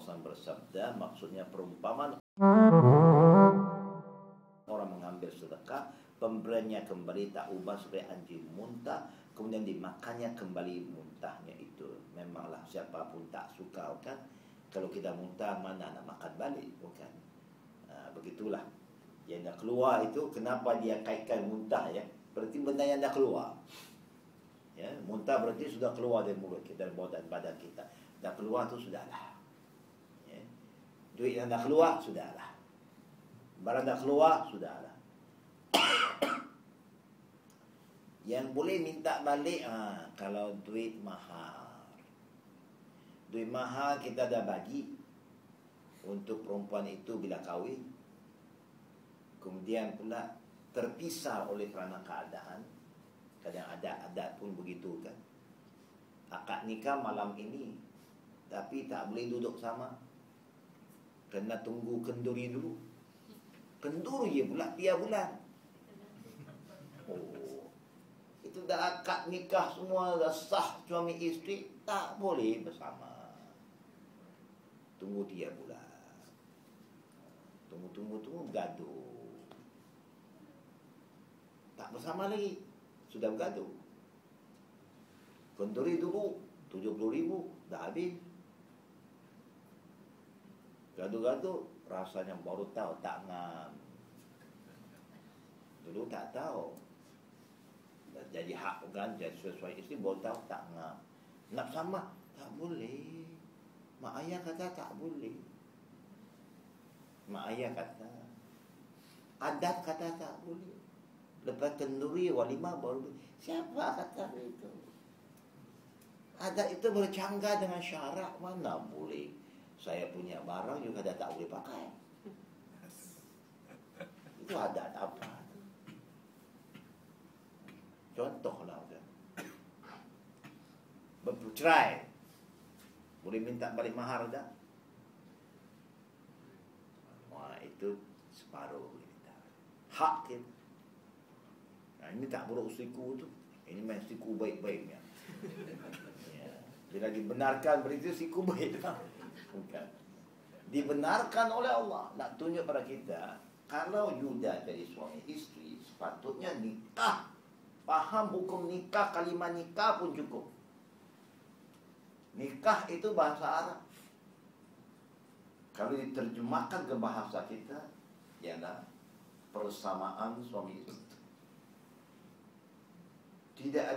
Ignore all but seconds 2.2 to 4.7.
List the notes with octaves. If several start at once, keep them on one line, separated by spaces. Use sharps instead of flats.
G3
A3
E3
B2
D3
E3
D3
E3
G3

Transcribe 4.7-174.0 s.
orang mengambil sedekah pemberiannya kembali tak ubah sebagai anjing muntah kemudian dimakannya kembali muntahnya itu. Memanglah siapapun tak suka kan kalau kita muntah mana nak makan balik bukan? Ha, begitulah. Yang dah keluar itu kenapa dia kaitkan muntah ya? Berarti benda yang dah keluar. Ya muntah berarti sudah keluar dari mulut kita dari badan badan kita. Dah keluar tu sudahlah ya. Duit yang dah keluar sudahlah barang dah keluar sudahlah yang boleh minta balik ha, kalau duit mahal. Duit mahal kita dah bagi untuk perempuan itu bila kahwin. Kemudian pula terpisah oleh kerana keadaan. Kadang ada adat pun begitu kan. Akad nikah malam ini Tapi tak boleh duduk sama. Kena tunggu kenduri dulu. Kenduri je pula tiap bulan. Oh Itu dah akad nikah semua Dah sah suami isteri Tak boleh bersama. Tunggu tiap bulan. Tunggu-tunggu-tunggu bergaduh. Tak bersama lagi. Sudah bergaduh. Konturi dulu 70 ribu Dah habis. Gaduh-gaduh Rasanya baru tahu Tak ngam. Dulu tak tahu Jadi hak kan Jadi sesuai isteri Baru tahu tak ngam. Nak sama Tak boleh. Mak ayah kata tak boleh. Mak ayah kata Adat kata tak boleh. Lepas kenduri walimah baru Siapa kata itu? Adat itu bercanggah dengan syarat Mana boleh. Saya punya barang juga dah tak boleh pakai. Itu adat apa Contohlah kan Bercerai Boleh minta balik mahar tak Wah itu separuh boleh minta Hak kita Nah, ini tak buruk siku tu. Ini main siku baik-baiknya. ya. Bila dibenarkan berita siku baik tak? Bukan. Dibenarkan oleh Allah. Nak tunjuk pada kita. Kalau Yuda jadi suami isteri, sepatutnya nikah. Faham hukum nikah, kalimat nikah pun cukup. Nikah itu bahasa Arab. Kalau diterjemahkan ke bahasa kita, ialah persamaan suami isteri. Tidak